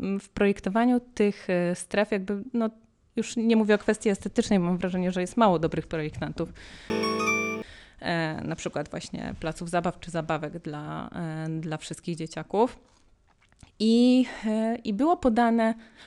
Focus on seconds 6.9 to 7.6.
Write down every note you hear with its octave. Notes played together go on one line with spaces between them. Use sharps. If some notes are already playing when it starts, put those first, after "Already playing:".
Already playing: G2 E3 A3
C#6
D#6
D6